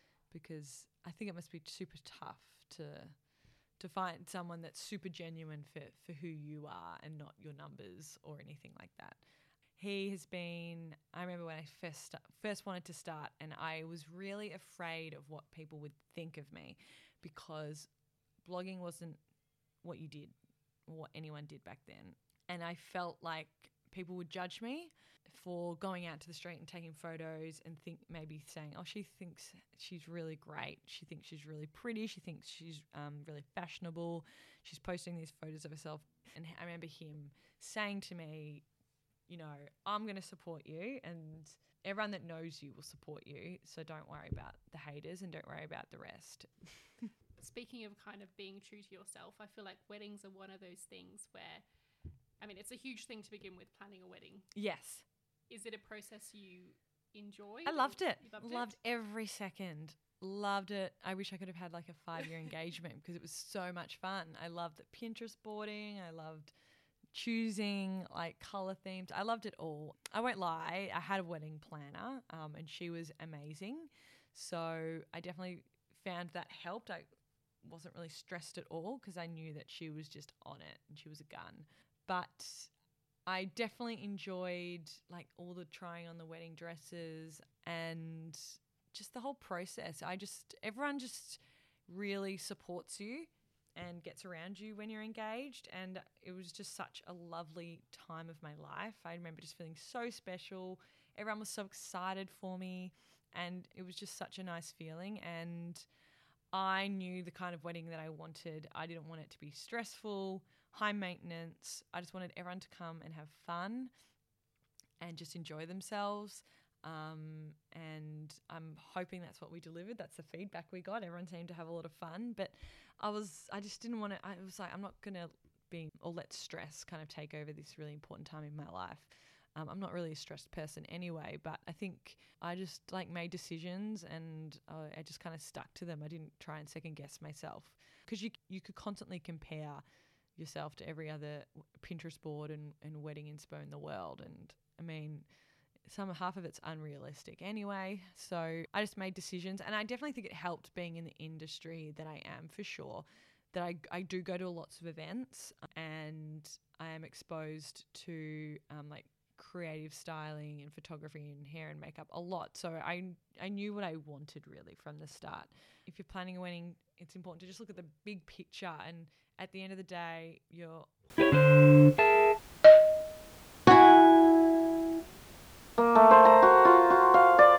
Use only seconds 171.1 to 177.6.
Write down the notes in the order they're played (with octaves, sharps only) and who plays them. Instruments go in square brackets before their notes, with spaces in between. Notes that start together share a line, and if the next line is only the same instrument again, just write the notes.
[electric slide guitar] E4 G4 B4 C#5
D3 D4 C5
G#4 A#4 E5 A5
[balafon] D#5
[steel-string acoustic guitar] E4 G#5 [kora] F#4
[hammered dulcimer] A#3
A3
C5
A#5
F#4
F4
F#4
F5
D5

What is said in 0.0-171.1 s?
because I think it must be super tough to to find someone that's super genuine for, for who you are and not your numbers or anything like that he has been i remember when i first first wanted to start and i was really afraid of what people would think of me because blogging wasn't what you did what anyone did back then. And i felt like people would judge me for going out to the street and taking photos and think maybe saying oh she thinks she's really great. She thinks she's really pretty. She thinks she's um, really fashionable. She's posting these photos of herself. And i remember him saying to me you know, I'm going to support you and everyone that knows you will support you. So don't worry about the haters and don't worry about the rest. Speaking of kind of being true to yourself, I feel like weddings are one of those things where, I mean, it's a huge thing to begin with planning a wedding. Yes. Is it a process you enjoy? I loved it. Loved, Loved, it? every second. Loved it. I wish I could have had like a five year engagement because it was so much fun. I loved the Pinterest boarding. I loved choosing like color themes. I loved it all. I won't lie. I had a wedding planner um, and she was amazing. So I definitely found that helped. I wasn't really stressed at all because I knew that she was just on it and she was a gun. But I definitely enjoyed like all the trying on the wedding dresses and just the whole process. I just everyone just really supports you and gets around you when you're engaged and it was just such a lovely time of my life. I remember just feeling so special. Everyone was so excited for me and it was just such a nice feeling and I knew the kind of wedding that I wanted. I didn't want it to be stressful, high maintenance. I just wanted everyone to come and have fun and just enjoy themselves. Um, and I'm hoping that's what we delivered. That's the feedback we got. Everyone seemed to have a lot of fun, but I was, I just didn't want to. I was like, I'm not gonna be or let stress kind of take over this really important time in my life. Um, I'm not really a stressed person anyway, but I think I just like made decisions and uh, I just kind of stuck to them. I didn't try and second guess myself because you you could constantly compare yourself to every other Pinterest board and, and wedding inspo in the world. And I mean, some half of it's unrealistic anyway. So I just made decisions, and I definitely think it helped being in the industry that I am for sure. That I, I do go to lots of events and I am exposed to um, like creative styling and photography and hair and makeup a lot. So I I knew what I wanted really from the start. If you're planning a wedding, it's important to just look at the big picture and at the end of the day, you're